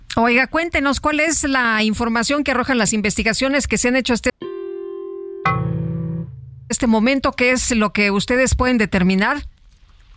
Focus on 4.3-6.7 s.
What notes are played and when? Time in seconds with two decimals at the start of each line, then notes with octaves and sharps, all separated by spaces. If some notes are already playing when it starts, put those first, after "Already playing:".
4.42 F4 G4
5.45 D#2 A2 C3 E3 F#3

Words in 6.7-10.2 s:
este momento, qué es lo que ustedes pueden determinar.